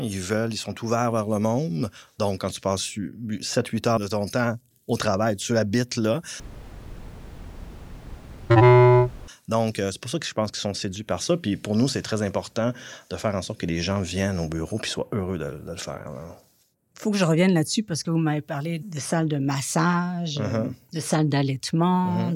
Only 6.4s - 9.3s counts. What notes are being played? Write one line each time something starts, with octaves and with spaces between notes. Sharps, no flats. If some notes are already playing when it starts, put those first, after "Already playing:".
A#2
A2
B2